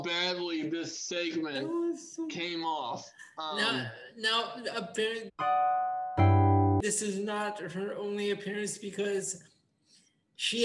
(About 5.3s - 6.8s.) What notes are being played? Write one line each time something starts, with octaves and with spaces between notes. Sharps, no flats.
D5 F#5 C6 D#6
G2 F#3 E4 E5 G5 C7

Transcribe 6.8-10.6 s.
this is not her only appearance because she